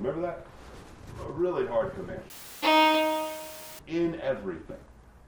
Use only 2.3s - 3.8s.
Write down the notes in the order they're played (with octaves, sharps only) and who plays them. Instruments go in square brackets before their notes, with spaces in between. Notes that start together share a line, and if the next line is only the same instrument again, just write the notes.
[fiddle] D#4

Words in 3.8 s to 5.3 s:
In everything.